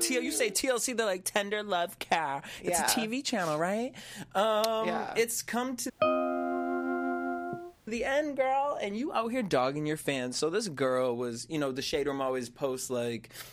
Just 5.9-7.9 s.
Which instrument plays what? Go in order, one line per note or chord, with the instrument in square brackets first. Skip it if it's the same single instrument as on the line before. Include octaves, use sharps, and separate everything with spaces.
[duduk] C4 [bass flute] F4 [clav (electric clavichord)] D#5 [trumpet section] F5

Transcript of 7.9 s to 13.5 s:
the end, girl, and you out here dogging your fans. So this girl was, you know, the Shade Room always posts like